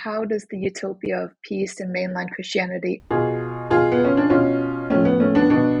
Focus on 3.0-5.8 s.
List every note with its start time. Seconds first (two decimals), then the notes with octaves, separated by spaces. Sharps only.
3.11 B2 F4 G#4
3.70 B2 F4 G#4
3.92 B3
4.05 C#4
4.17 D4
4.30 B2 C#4 F4
4.90 A2 F3 A3 C#4
5.05 B3
5.20 A3 C#4
5.35 B3 D4
5.50 B2 B3 D4